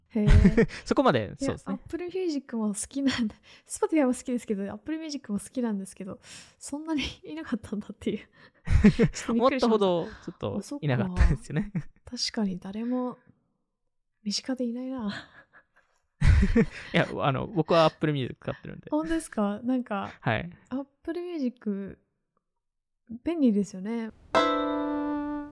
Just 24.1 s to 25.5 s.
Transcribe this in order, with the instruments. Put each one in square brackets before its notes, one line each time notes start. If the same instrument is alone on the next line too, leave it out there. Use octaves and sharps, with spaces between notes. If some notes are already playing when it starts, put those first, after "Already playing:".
[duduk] D4 [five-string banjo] E4 B4 C5 [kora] E5